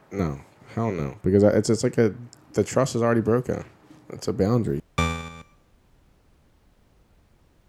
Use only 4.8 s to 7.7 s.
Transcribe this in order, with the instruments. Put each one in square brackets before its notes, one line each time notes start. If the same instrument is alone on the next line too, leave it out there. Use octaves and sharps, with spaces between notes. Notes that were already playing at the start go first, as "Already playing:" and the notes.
[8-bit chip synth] E2 D6